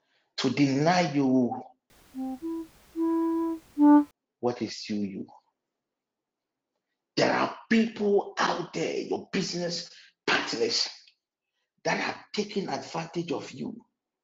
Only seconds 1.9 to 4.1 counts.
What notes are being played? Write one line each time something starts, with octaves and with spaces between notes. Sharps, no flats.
C4
E4
E4
D4